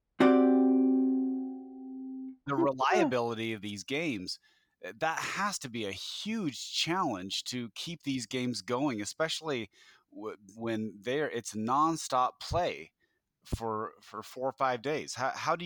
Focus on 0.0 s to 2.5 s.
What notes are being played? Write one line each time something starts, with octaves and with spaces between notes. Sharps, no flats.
C4 F#4 G4 D5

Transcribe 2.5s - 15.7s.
the reliability of these games eh, that has to be a huge challenge to keep these games going, especially w- when they're it's nonstop play for for four or five days. How, how do